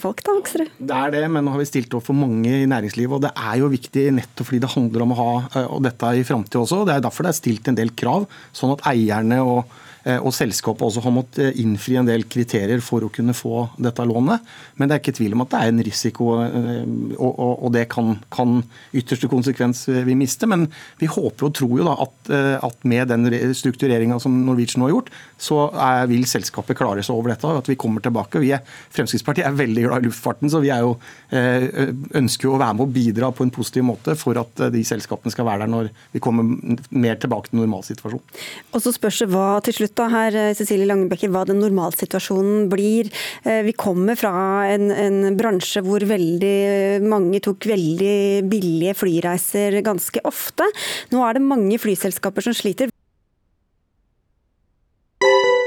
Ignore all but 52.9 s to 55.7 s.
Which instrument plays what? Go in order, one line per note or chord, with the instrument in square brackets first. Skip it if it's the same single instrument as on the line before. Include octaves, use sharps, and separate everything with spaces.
[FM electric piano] G4 C5 A5 [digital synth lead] B5
[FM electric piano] B4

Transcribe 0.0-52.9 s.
folk, da, Hoksrud? Det er det, men nå har vi stilt opp for mange i næringslivet. Og det er jo viktig nettopp fordi det handler om å ha eh, dette i framtida også. Det er derfor det er stilt en del krav, sånn at eierne og og selskapet også har måttet eh, innfri en del kriterier for å kunne få dette lånet. Men det er ikke tvil om at det er en risiko, eh, og det kan, kan ytterste konsekvens vi miste. Men vi håper og tror jo da at, at med den struktureringa som Norwegian nå har gjort, så er, vil selskapet klare seg over dette, og at vi kommer tilbake. Vi er, Fremskrittspartiet er veldig glad i luftfarten, så vi jo, ønsker jo å være med og bidra på en positiv måte for at de selskapene skal være der når vi kommer mer tilbake til normalsituasjonen. Og så spørs det hva til slutt da her, eh, Cecilie Langebekker, hva den normalsituasjonen blir. Eh, vi kommer fra en, en, bransje hvor veldig mange tok veldig billige flyreiser ganske ofte. Nå er det mange flyselskaper som sliter.